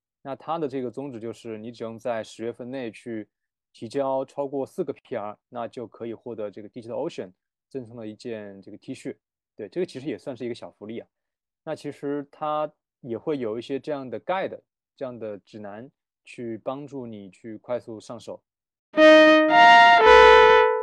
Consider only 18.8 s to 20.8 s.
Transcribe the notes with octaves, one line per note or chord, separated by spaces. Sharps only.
D#4 D#5
F5 A#5
A4 B4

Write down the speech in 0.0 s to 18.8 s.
那它的这个宗旨就是，你只用在十月份内去 提交超过四个 PR，那就可以获得这个 DigitalOcean 赠送的一件这个 T 恤。对，这个其实也算是一个小福利啊。那其实它 也会有一些这样的 guide 这样的指南去帮助你去快速上手。